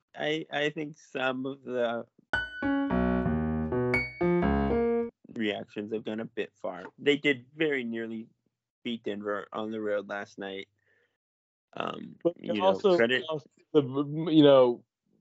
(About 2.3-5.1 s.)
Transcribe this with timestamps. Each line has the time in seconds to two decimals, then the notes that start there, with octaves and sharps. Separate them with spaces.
2.33 F#6
2.62 C#4
2.90 B1
3.25 D#2
3.72 B2
3.94 C#7
4.21 F3
4.42 C#2
4.70 A#3